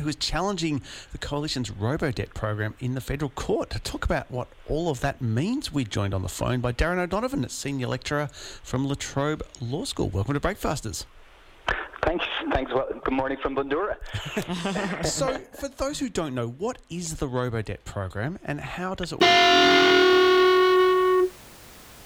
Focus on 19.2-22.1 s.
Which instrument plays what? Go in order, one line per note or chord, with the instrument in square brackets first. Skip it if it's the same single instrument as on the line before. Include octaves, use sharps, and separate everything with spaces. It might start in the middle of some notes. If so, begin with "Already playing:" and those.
[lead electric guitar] F#4 F5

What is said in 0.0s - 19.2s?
who is challenging the Coalition's robo-debt program in the federal court. To talk about what all of that means, we're joined on the phone by Darren O'Donovan, a Senior Lecturer from La Trobe Law School. Welcome to Breakfasters. Thanks. Thanks. Well, good morning from Bundoora. So, for those who don't know, what is the robo-debt program and how does it